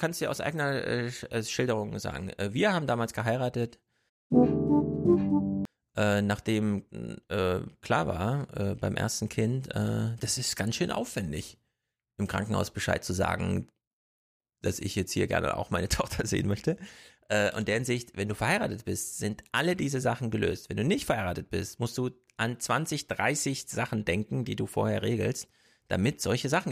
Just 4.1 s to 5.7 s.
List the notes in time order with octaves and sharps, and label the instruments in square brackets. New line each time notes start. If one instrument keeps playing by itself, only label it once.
[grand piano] E2 D3 A3 E4 G4 [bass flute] B3
[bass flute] D4
[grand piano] G2 D3 G3 [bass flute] F4
[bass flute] D4